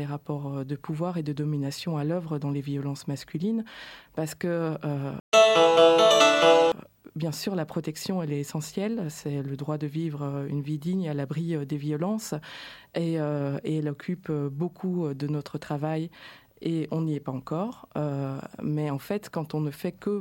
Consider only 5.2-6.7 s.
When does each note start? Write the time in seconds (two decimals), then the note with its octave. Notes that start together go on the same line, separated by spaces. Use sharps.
5.33 A3 E5
5.56 E3
5.77 E3
5.99 A3
6.11 D5
6.20 D4 E5
6.42 E3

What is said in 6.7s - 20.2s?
bien sûr, la protection, elle est essentielle. C'est le droit de vivre une vie digne à l'abri des violences. Et, et, elle occupe beaucoup de notre travail. Et on n'y est pas encore. mais en fait, quand on ne fait que